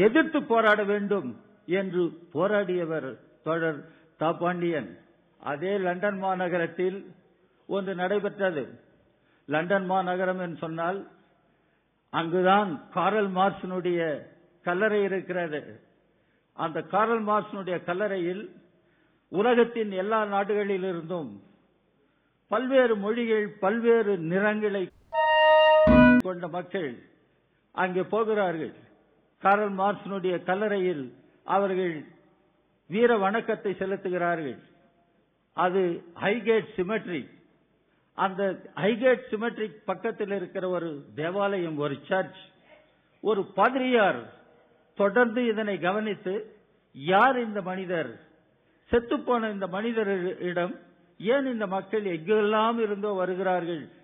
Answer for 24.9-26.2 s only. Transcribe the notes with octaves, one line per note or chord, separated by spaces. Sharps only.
D#5 A#5
B3 D4 B4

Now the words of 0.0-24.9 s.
எதிர்த்து போராட வேண்டும். என்று போராடியவர் தொடர் தாப்பாண்டியன். அதே லண்டன் மாநகரத்தில் ஒன்று நடைபெற்றது. லண்டன் மாநகரம் என்று சொன்னால் அங்குதான் காரல் மார்க்சினுடைய கல்லறை இருக்கிறது. அந்த காரல் மார்க்சினுடைய கல்லறையில் உலகத்தின் எல்லா நாடுகளிலிருந்தும் பல்வேறு மொழிகள் பல்வேறு நிறங்களை